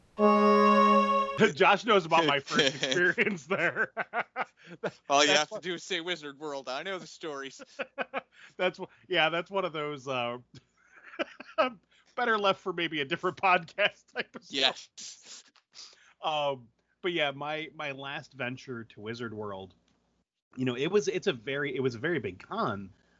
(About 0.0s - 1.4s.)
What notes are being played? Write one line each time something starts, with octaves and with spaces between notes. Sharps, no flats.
G#3 C#5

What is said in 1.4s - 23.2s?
Josh knows about my first experience there. All you have what- to do is say Wizard World. I know the stories. that's yeah, that's one of those uh, better left for maybe a different podcast type of stuff. Yes. Um, but yeah, my my last venture to Wizard World, you know, it was it's a very it was a very big con,